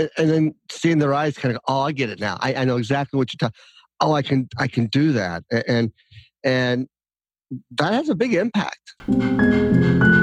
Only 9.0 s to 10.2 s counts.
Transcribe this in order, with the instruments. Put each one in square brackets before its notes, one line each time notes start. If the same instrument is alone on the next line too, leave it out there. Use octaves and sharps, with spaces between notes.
[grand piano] B2 G3 C4
E2 B2 G#3 G#6
E2 C3 F3
F3 A3 F#6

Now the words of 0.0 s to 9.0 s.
and then seeing their eyes kind of oh, I get it now. I, I know exactly what you're talking. Oh, I can I can do that, and and that has a big impact.